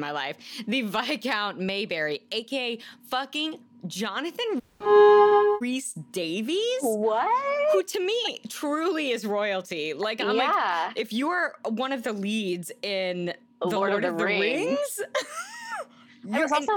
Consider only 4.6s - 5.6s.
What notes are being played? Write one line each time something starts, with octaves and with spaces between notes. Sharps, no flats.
G#4 C6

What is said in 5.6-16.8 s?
Rhys Davies, What? who to me truly is royalty. Like I'm like if you are one of the leads in The Lord, of, the, Rings, I was also